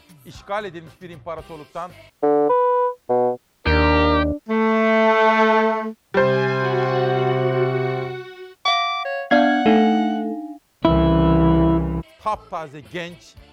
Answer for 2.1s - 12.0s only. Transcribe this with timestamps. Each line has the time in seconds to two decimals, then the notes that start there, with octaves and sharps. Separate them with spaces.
2.22 D3
2.49 B4
3.09 B2
3.67 D#2 D4 G4 A#4
4.49 A3
6.14 C3 G3 C5 G#5
6.57 F#4 F#5
8.65 F5 F#5 D6
9.05 C#5
9.31 B3 D4 D5 F5 F#5 G#6
9.66 A3 D4 D#4 F5
10.85 C2 C#3 E3 E4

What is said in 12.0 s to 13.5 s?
taptaze genç,